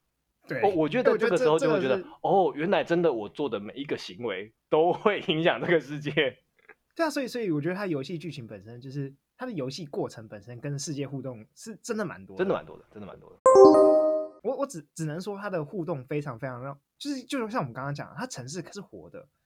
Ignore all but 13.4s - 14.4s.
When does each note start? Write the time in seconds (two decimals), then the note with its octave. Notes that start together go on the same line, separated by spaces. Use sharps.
13.46 C5
13.55 G4
13.65 D#4
13.74 D#5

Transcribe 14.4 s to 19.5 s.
我我只只能说它的互动非常非常让，就是就是像我们刚刚讲，它城市可是活的，